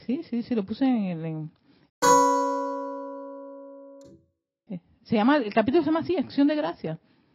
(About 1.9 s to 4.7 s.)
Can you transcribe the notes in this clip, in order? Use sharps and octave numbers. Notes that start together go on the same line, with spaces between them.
C#4 B4 C#5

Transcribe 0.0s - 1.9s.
Sí, sí, sí, lo puse en el...